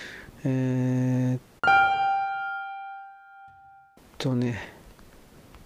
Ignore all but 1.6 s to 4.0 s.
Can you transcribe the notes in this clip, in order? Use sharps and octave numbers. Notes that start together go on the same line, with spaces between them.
G5 F6